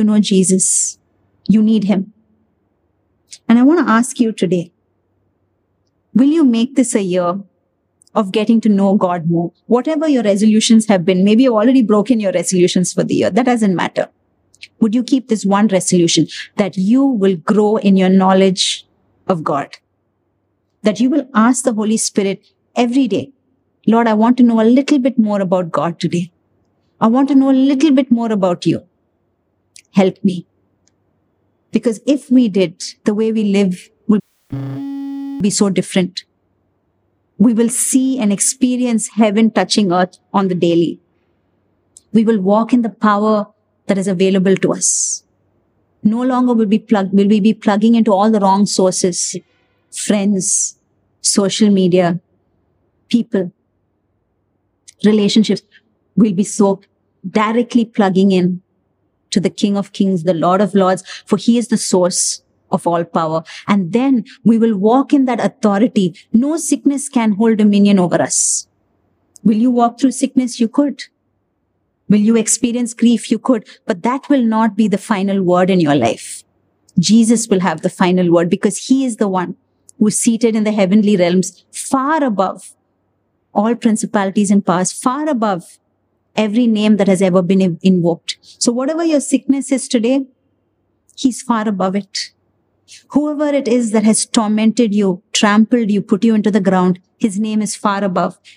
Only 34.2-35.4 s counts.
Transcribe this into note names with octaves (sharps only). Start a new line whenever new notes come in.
C3 C#4